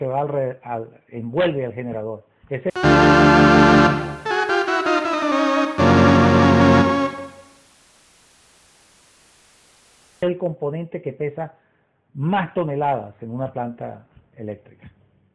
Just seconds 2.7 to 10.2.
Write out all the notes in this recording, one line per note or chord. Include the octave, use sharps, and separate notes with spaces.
F#4
D2 D3 F3 A3 F4 G4
A4
F#4 G#4
F4 G4
E4 F#4
D#4 F4
E4
D#4
D4
C#4 D#4
F#2 C#3 F3 A#3 D4
D4
C#4
D4
D4
C#4
C#4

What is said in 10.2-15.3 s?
es el componente que pesa más toneladas en una planta eléctrica.